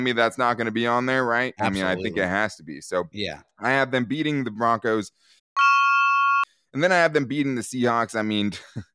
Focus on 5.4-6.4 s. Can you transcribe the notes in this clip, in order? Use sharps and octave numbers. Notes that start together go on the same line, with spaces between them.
C#6 F6 E7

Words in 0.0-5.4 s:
me that's not going to be on there, right? Absolutely. I mean, I think it has to be. So yeah, I have them beating the Broncos,